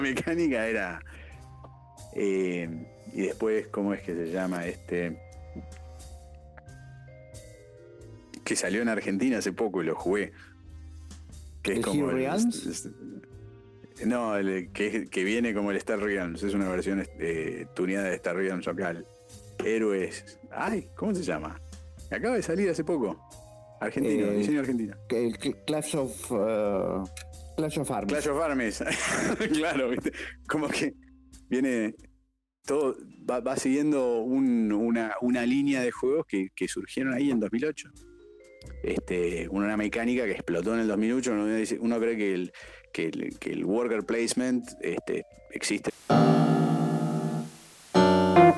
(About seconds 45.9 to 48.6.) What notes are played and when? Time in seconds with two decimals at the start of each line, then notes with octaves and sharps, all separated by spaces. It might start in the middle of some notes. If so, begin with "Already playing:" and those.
46.10 A1 D#2
47.95 F#2 D4
48.36 E3 F4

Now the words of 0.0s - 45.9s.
mecánica era. eh, y después, ¿cómo es que se llama este? Que salió en Argentina hace poco y lo jugué. Que ¿El es como. El- Realms? es- no, el que, que viene como el Star Realms. Es una versión eh, tuneada de Star Realms local. Héroes. Ay, ¿cómo se llama? Acaba de salir hace poco. Argentino, Eh, diseño argentino. Que El cl- Clash of uh, Clash of Arms. Clash of Arms. claro, ¿viste? Como que viene. Todo va, va siguiendo un- una, una línea de juegos que, que surgieron ahí en 2008. Este, una mecánica que explotó en el 2008. Uno, dice- uno cree que el, que, el, que el worker placement este, existe